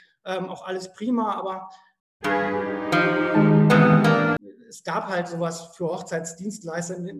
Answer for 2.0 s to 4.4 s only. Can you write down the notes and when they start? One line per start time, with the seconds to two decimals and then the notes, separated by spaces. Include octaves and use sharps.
2.24 G2 G#4 B4
2.59 D#4 G4
2.92 F3
3.35 D#3 G#3 A5
3.70 G#2 C3 E3 B3
4.04 A#3 D4